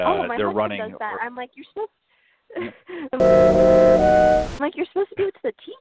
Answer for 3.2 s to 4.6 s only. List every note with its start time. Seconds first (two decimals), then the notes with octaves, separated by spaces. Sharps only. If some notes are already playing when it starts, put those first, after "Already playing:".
Already playing: D#2 D#3 F#3 C5 E5
3.54 C5 E5
3.99 D#5 F#5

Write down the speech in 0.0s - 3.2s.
uh, oh, my they're husband running. Does that. or- I'm like, you're supposed. I'm